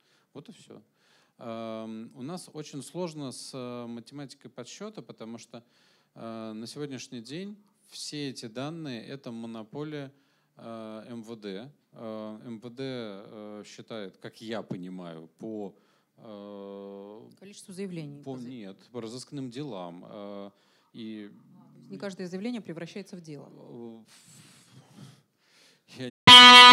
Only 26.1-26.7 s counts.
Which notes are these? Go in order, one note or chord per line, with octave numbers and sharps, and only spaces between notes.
B3